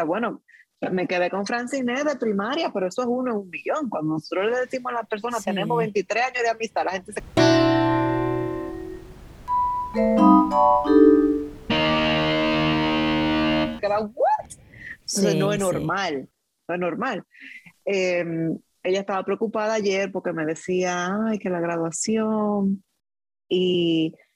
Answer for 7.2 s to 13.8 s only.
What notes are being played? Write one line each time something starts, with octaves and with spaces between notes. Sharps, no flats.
B2 C4 D4 E4 F#4 A#6
B5
A3 A#4 C5 E5
G3 C4 D#4 F5 B5 D#6
D5 F#5 A5 B5 C#6
D4 D#4 G4 A4
A#3 D#4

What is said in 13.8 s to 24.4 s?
queda, ¿what? no es normal, no es normal. Em, ella estaba preocupada ayer porque me decía, ay, que la graduación, y,